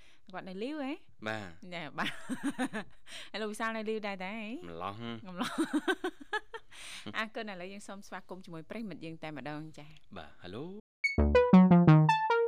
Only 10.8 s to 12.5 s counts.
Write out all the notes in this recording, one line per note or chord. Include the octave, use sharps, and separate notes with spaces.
C#7
D2
B4
F#3
F3
D#3
A5
A#4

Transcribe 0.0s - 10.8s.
គាត់នៅលីវហ៎បាទចាបាទហើយលោកវិសាលនៅលីវដែរតែម្លោះម្លោះអរគុណឥឡូវយើងសូមស្វាគមន៍ជាមួយប្រិមិត្តយើងតែម្ដងចាបាទហៅឡូ